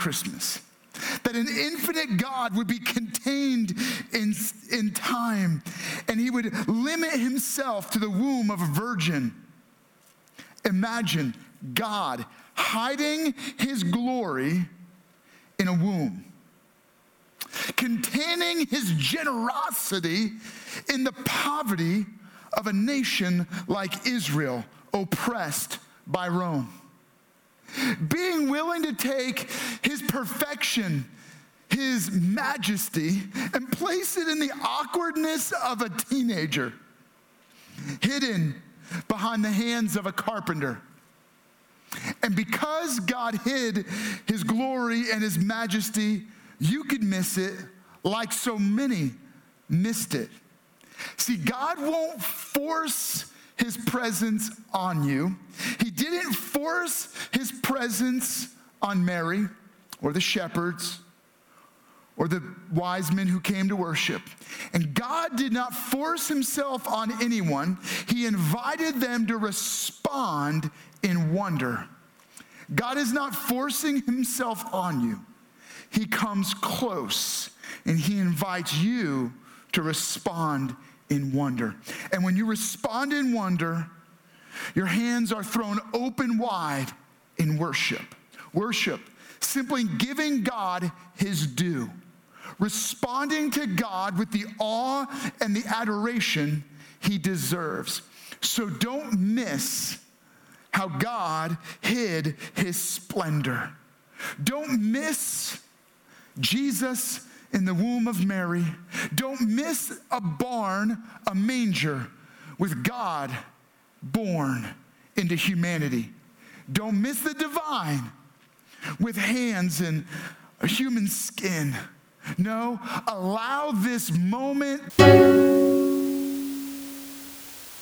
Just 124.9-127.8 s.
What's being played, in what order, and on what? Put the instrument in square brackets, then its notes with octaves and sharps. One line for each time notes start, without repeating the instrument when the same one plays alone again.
[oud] C#4 F#4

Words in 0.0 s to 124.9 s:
Christmas. That an infinite God would be contained in, in time and he would limit himself to the womb of a virgin. Imagine God hiding his glory in a womb containing his generosity in the poverty of a nation like Israel, oppressed by Rome. Being willing to take his perfection, his majesty, and place it in the awkwardness of a teenager, hidden behind the hands of a carpenter. And because God hid his glory and his majesty you could miss it like so many missed it. See, God won't force his presence on you. He didn't force his presence on Mary or the shepherds or the wise men who came to worship. And God did not force himself on anyone, he invited them to respond in wonder. God is not forcing himself on you. He comes close and he invites you to respond in wonder. And when you respond in wonder, your hands are thrown open wide in worship. Worship, simply giving God his due, responding to God with the awe and the adoration he deserves. So don't miss how God hid his splendor. Don't miss Jesus in the womb of Mary. Don't miss a barn, a manger with God born into humanity. Don't miss the divine with hands and human skin. No, allow this moment,